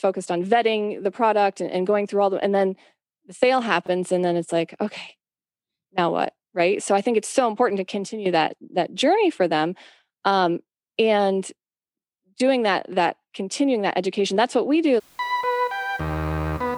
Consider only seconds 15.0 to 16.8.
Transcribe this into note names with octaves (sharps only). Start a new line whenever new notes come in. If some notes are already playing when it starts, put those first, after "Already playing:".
B5
B4
G5
D#2
B3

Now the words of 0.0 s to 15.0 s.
focused on vetting the product and, and going through all the, and then the sale happens, and then it's like, okay, now what? Right? So i think it's so important to continue that that journey for them um, and doing that that continuing that education. That's what we do